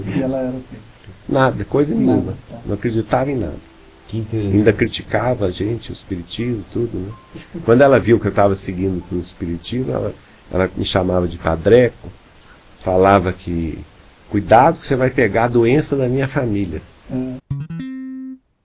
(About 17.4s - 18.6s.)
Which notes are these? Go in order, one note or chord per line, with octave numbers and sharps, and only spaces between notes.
C#3
D#3
E3
C4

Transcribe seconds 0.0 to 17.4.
E ela era o quê? Nada, coisa nenhuma. Tá. Não acreditava em nada. Ainda criticava a gente, o espiritismo, tudo, né? Quando ela viu que eu estava seguindo para o espiritismo, ela, ela me chamava de padreco, falava que cuidado que você vai pegar a doença da minha família, hum.